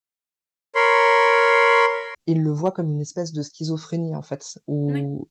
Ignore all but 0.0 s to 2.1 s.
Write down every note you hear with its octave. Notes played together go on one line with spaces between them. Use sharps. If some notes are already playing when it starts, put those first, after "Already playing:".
A#4 C#5 B5 C6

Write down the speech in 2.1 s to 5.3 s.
il le voit comme une espèce de schizophrénie, en fait, où